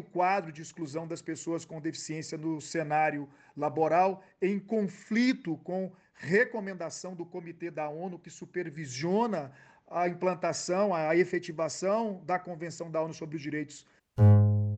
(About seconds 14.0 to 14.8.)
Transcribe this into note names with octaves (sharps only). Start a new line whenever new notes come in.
G#2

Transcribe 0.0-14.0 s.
o quadro de exclusão das pessoas com deficiência no cenário laboral, em conflito com recomendação do Comitê da ONU que supervisiona a implantação, a efetivação da Convenção da ONU sobre os Direitos